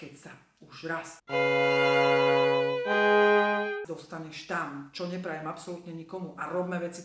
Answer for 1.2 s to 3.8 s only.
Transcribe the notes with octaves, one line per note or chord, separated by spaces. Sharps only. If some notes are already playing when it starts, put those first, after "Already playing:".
C#3 B4 F5
G#3 G#4 G5